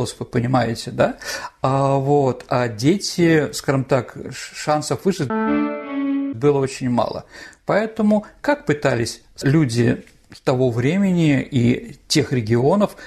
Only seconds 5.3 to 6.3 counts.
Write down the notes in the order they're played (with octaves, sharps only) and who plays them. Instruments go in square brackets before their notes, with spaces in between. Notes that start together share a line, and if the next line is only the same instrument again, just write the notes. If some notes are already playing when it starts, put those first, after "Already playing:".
Already playing: [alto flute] A3
[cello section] D4
C#4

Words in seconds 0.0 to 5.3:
оспы, понимаете, да? А, вот, а дети, скажем так, шансов выжить